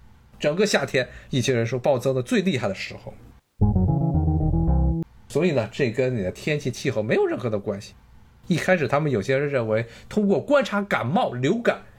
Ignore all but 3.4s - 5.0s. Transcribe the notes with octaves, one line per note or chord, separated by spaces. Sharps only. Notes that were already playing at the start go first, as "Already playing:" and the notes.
E1 G#2 G#3
F#2 F#3
C#3 E3
E3
E2 D#3
D#3
E1 D#3
E3
C2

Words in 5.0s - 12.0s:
所以呢，这跟你的天气气候没有任何的关系。一开始他们有些人认为，通过观察感冒、流感，